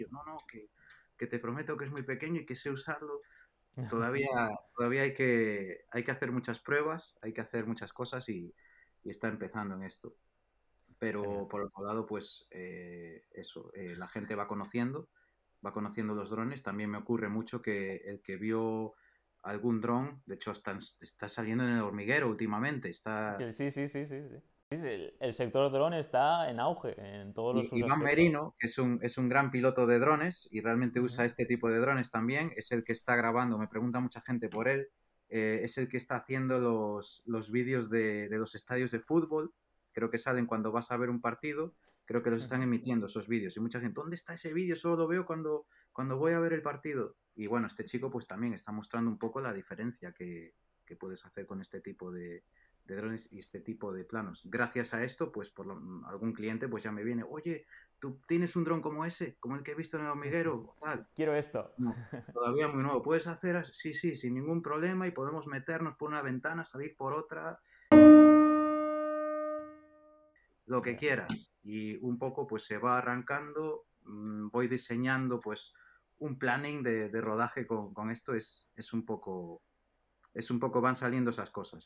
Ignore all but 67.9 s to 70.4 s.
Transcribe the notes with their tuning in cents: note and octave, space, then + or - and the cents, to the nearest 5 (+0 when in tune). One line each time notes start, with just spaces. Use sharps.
D#4 -40